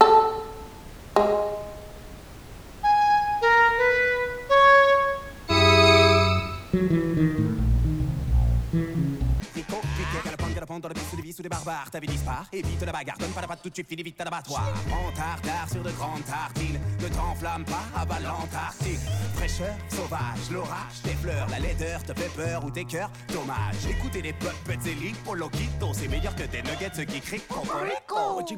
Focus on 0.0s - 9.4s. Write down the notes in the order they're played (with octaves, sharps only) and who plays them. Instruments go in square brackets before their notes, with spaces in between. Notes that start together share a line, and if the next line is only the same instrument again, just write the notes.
[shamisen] A4
G#3
[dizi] G#5
A#4
B4
C#5
[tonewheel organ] F#2 E6 [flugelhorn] E4 [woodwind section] G4 G#4 E5 [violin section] D#6 C#7
[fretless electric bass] F#3
E3
D#3
A2
A#1
D#3
C2
A#1
E3
C#3
B1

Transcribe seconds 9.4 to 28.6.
Rico, vite, galopant, galopant dans le bus de vie sous les barbares. Ta vie disparaît, évite la bagarre, donne pas la patte tout de suite, finis vite à l'abattoir. En tartare sur de grandes tartines Ne t'enflamme pas, abat l'Antarctique. Fraîcheur, sauvage, l'orage, tes fleurs La laideur te fait peur ou tes cœurs, dommage Écoutez les puppets et l'hippo loquito C'est meilleur que tes nuggets qui crient Cocorico What you